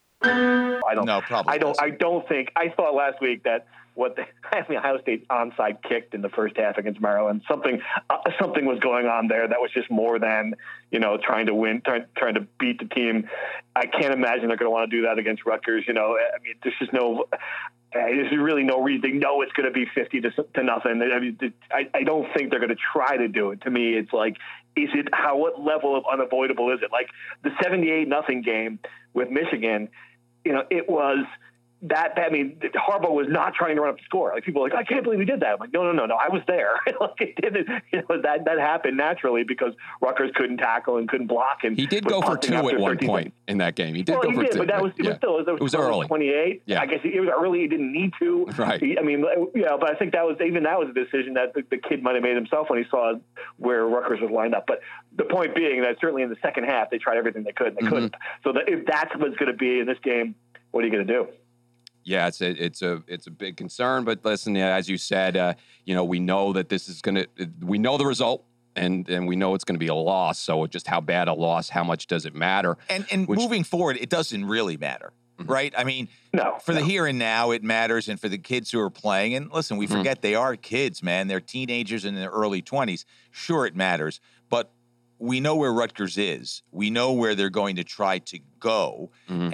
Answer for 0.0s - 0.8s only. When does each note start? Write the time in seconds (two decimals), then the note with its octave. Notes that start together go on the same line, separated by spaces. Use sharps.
0.24 B3 G6 A6